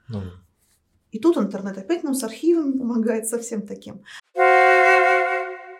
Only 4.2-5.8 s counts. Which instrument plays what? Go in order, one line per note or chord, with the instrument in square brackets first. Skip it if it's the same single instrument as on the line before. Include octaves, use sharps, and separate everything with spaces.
[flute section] F#4 C5 F5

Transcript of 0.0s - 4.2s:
Да. И тут интернет опять нам с архивами помогает со всем таким.